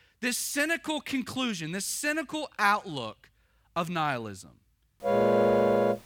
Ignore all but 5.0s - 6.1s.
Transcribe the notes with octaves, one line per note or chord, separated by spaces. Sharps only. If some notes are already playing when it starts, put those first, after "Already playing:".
A#2 G#3 B4 C#5 F5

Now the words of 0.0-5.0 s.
this cynical conclusion, this cynical outlook of nihilism